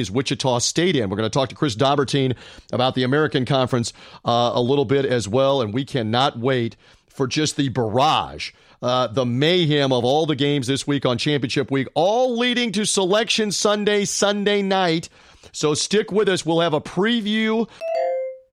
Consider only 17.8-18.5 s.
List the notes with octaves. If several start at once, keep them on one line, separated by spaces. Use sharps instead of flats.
E5
F5
C5